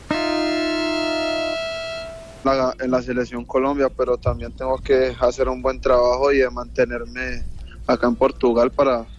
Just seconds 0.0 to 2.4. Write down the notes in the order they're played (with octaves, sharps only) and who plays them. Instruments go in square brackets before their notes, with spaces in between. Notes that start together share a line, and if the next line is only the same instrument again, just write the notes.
[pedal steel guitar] D#4 F4 [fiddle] E5 F6